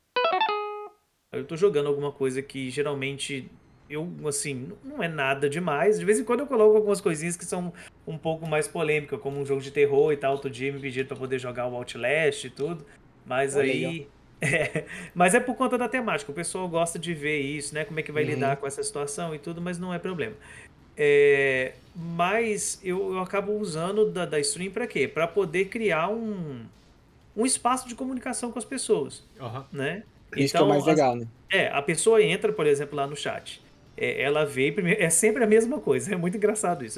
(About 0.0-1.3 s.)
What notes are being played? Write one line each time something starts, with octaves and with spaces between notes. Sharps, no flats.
B4
E5
F#4
A5
G#4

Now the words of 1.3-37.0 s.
Eu tô jogando alguma coisa que geralmente eu, assim, não é nada demais. De vez em quando eu coloco algumas coisinhas que são um pouco mais polêmicas, como um jogo de terror e tal. Outro dia me pediram para poder jogar o Outlast e tudo, mas Olha aí. aí é, mas é por conta da temática. O pessoal gosta de ver isso, né? Como é que vai uhum. lidar com essa situação e tudo, mas não é problema. É, mas eu, eu acabo usando da, da stream para quê? Para poder criar um, um espaço de comunicação com as pessoas, uhum. né? Isso então, que é mais legal, né? É, a pessoa entra, por exemplo, lá no chat. É, ela vê, é sempre a mesma coisa, é muito engraçado isso.